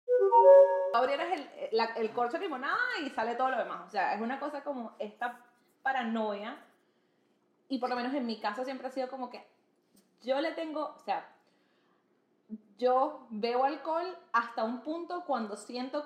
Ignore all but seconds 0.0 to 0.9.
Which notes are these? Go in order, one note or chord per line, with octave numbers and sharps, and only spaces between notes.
B4
G4
A#5
C#5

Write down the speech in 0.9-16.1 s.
abrieras el, la- el corcho de limonada y sale todo lo demás. O sea, es una cosa como esta paranoia. Y por lo menos en mi caso siempre ha sido como que yo le tengo, o sea, yo bebo alcohol hasta un punto cuando siento